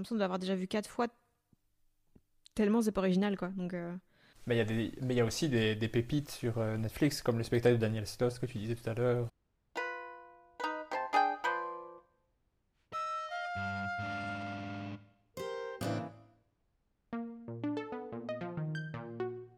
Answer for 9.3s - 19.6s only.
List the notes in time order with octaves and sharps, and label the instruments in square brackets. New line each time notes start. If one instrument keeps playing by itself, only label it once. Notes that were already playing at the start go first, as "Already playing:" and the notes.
[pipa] F4 B4
D#4 B4
C3 C5 A5
D4 G#4 F#5 G5
F3 B4 C5 D5
[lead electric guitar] D#5 [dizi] E6
[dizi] F5
[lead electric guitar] G2
G#2 D4
[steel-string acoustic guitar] G4 C5 [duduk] A#4
[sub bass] A2 [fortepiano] C#3 E3 [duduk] A#3 [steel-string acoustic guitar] C4 D4 E4
[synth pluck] A#3
A#2
D4
A4
B3
A#2
D#5
F3
D#3
G6
A#2
F#4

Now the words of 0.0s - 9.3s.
l'impression de l'avoir déjà vu quatre fois. Tellement c'est pas original, quoi. Donc, euh, Mais il y a des, mais il y a aussi des, des pépites sur euh, Netflix, comme le spectacle de Daniel Sloss que tu disais tout à l'heure.